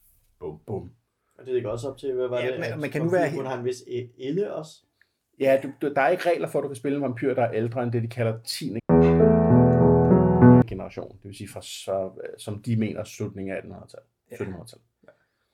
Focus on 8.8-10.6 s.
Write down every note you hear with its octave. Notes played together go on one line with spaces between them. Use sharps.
E2
A3
B2
E2
F#3
B2